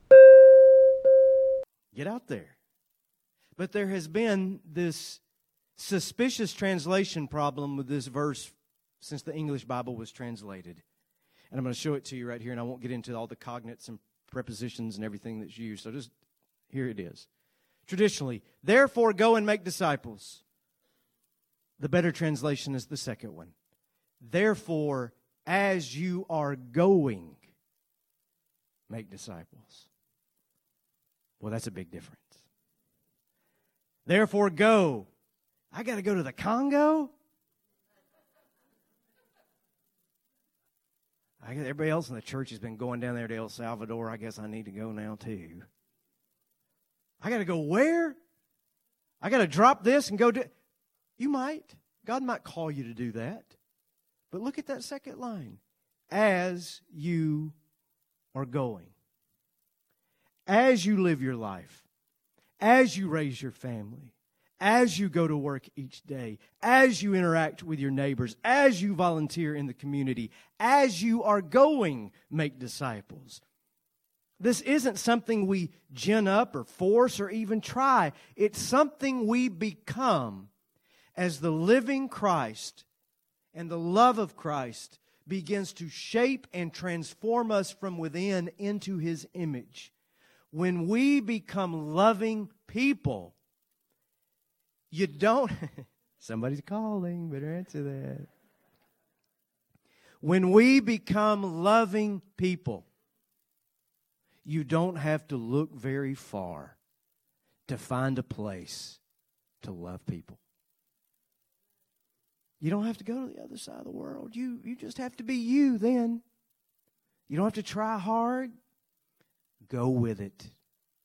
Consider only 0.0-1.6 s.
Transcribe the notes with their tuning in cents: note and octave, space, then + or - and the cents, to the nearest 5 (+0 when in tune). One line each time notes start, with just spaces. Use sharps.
C5 +20
C5 +25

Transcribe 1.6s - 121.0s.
Get out there. But there has been this suspicious translation problem with this verse since the English Bible was translated. And I'm going to show it to you right here, and I won't get into all the cognates and prepositions and everything that's used. So just here it is. Traditionally, therefore go and make disciples. The better translation is the second one. Therefore, as you are going, make disciples. Well, that's a big difference. Therefore, go. I got to go to the Congo? I guess everybody else in the church has been going down there to El Salvador. I guess I need to go now too. I got to go where? I got to drop this and go do. You might. God might call you to do that. But look at that second line. As you are going, as you live your life, as you raise your family, as you go to work each day, as you interact with your neighbors, as you volunteer in the community, as you are going, make disciples. This isn't something we gin up or force or even try. It's something we become as the living Christ and the love of Christ begins to shape and transform us from within into his image. When we become loving people, you don't. Somebody's calling, better answer that. When we become loving people, you don't have to look very far to find a place to love people. You don't have to go to the other side of the world. You, you just have to be you then. You don't have to try hard. Go with it